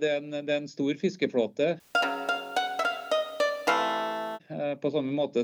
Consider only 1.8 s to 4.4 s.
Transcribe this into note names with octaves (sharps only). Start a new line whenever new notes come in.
F5
C#3 F#3
F5
F#5
E5
F5
D#5
D5
C3 E3 A3 F5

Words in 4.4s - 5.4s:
Eh, på samme måte